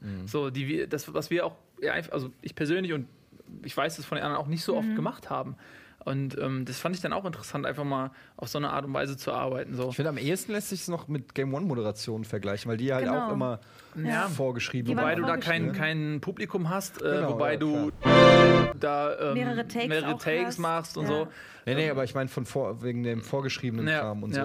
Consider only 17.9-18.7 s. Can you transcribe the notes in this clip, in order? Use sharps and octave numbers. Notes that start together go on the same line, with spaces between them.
C3 E3 A3 F4 C5 D5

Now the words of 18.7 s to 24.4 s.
da ähm, Mehrere Takes mehrere Takes machst und Ja. so. Nee, nee, aber ich meine von vor, wegen dem vorgeschriebenen Ja, Kram und ja.